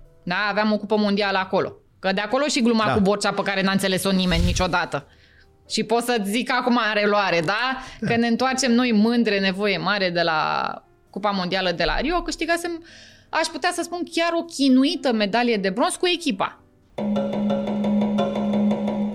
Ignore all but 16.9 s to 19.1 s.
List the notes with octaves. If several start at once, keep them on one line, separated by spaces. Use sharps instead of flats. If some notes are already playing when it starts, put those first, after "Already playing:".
C#2
C#3
C#2
C#3
C#2
C#2
C#2
C#3 F4
C#2
C#2
C#2
C#2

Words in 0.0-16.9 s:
Da? Aveam o cupă mondială acolo. Că de acolo și gluma Da. cu Borcea pe care n-a înțeles-o nimeni niciodată. Și pot să-ți zic acum în reluare, da? Că ne întoarcem noi mândre, nevoie mare de la Cupa Mondială de la Rio, câștigasem, aș putea să spun, chiar o chinuită medalie de bronz cu echipa.